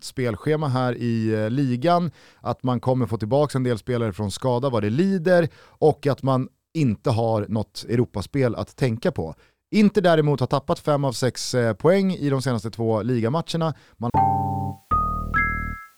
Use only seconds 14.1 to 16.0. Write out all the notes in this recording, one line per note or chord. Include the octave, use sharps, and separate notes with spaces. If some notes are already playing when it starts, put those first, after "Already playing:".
G2 C#3 G5 A5
D#1 D#6
E6 G#6 C7